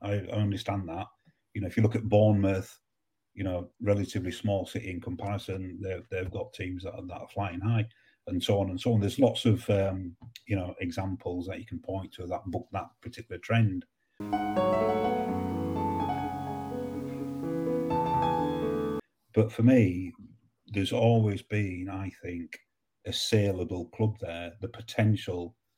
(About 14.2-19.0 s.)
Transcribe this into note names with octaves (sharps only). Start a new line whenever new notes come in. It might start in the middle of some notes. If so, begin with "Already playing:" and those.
Already playing: G#2
G#2 F#5
F#3 C#5
E5
A3
F#5
B3 F#5
F#2
E3
G#3 A5
C#3 G#5
F#5
G#5
C#3
G#3 G#5
B3
C#3
C#3
E3
B3
E2 A5
A5
E2
G#5
D3
A3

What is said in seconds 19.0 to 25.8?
But for me, there's always been, I think, a saleable club there, the potential